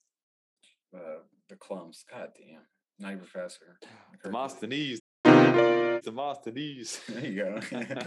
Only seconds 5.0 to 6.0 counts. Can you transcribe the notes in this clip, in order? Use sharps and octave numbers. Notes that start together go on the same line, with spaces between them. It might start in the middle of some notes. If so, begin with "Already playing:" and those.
C3 D#3 B3 D#4 F4
F4 A#4 D5